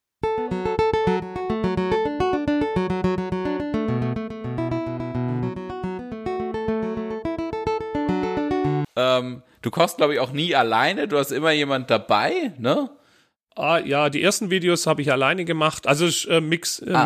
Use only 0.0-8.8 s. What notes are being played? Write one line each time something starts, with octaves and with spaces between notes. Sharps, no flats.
A4
B3
F#3
A4
A4
A4
F#3
F#3
F#4
A3
F#3
F#3
A4
D4
F#4
D4
D4
A4
F#3
F#3
F#3
F#3
F#3
D4
D4
A3
B2
A3
A3
A3
B2
E4
E4
B2
E4
B2
D3
F#3
F#3
F#4
F#3
B3
A3
F#4
A3
A4
A3
F#3
A3
A4
E4
E4
A4
A4
A4
D4
F#3
A4
D4
F#4
D3